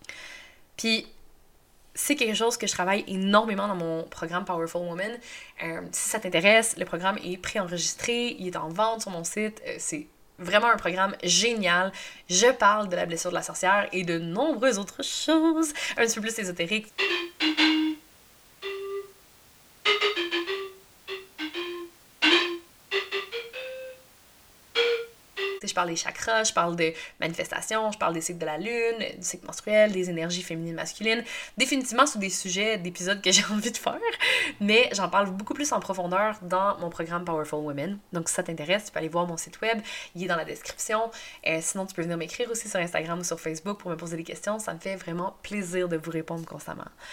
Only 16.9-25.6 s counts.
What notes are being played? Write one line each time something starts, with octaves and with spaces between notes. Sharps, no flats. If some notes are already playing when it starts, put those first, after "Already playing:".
G4
F4
D#4
D#4
G4
G#4
G#4
F4
F4
G4
G4
D#4
F4
D#4
F4
G4
G4
A#4
C5
A#4
G4